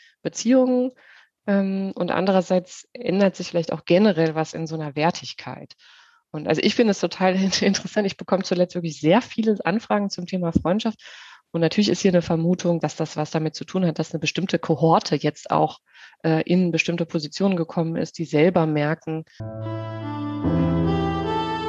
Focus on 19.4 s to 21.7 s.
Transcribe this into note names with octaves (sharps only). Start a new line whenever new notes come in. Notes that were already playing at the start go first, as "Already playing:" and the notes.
Already playing: A2
E4
D4
E2 E3 C4 E4
G4
A4